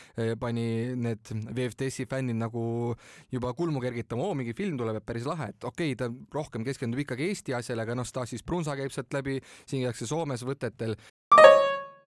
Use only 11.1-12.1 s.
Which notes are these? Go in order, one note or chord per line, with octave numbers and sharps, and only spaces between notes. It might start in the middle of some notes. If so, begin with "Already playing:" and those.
D6
D#5
C#5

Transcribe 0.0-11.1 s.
eh, pani need VFTS-i fännid nagu juba kulmu kergitama, oo mingi film tuleb, et päris lahe, et okei okay,, ta rohkem keskendub ikkagi Eesti asjale, aga noh, Stasis Brunsa käib sealt läbi, siin käiakse Soomes võtetel,